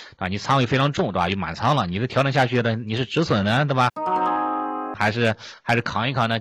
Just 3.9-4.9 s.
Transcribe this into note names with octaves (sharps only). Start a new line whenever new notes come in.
D#4
F#3
C4
G#4